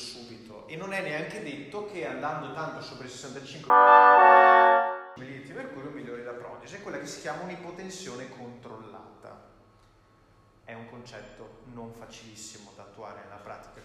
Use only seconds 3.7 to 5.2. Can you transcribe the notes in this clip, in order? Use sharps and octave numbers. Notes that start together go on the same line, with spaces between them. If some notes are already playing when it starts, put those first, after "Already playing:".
Already playing: G3 B3 D4
A5
A#3 C#4 F#4 A5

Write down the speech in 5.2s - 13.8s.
ml di mercurio migliori la prognosi, è quella che si chiama un'ipotensione controllata è un concetto non facilissimo da attuare nella pratica